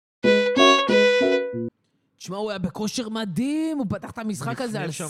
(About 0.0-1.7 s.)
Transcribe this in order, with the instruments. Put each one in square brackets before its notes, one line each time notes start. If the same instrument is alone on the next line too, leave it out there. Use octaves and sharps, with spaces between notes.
[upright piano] G#3 [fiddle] B4
[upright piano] C#4 F#4 A#4 E5 [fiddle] C#5
[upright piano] G#3 [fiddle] B4
[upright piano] C#4 F#4 A#4 E5
A#2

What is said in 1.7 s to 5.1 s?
תשמע, הוא היה בכושר מדהים, הוא פתח את המשחק הזה על